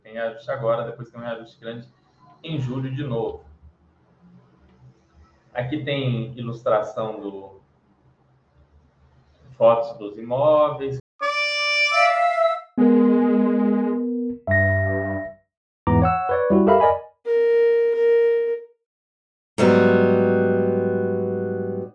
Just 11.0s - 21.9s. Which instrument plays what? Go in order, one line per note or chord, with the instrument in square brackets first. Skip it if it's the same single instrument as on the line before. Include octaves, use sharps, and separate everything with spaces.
[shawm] D5 [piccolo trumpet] D6
[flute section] E5 F5 E6
[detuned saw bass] G#3 [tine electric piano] B3 A#4
[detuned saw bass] G2 [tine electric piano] E5 A#6
[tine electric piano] E2 G#2 E3 B3 A#5 D6
C#5 F#5 E6
B4 C#5 D5
G3 E4 F#4
G4 A4 A#4 E5 F5 B5
A#4 D5 D#5 G#5 B5
[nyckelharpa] A#4
A#4
[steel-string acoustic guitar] G#2 F#3 G3 B3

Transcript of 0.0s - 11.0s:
tem reajuste agora, depois tem um reajuste grande em julho de novo. Aqui tem ilustração do fotos dos imóveis,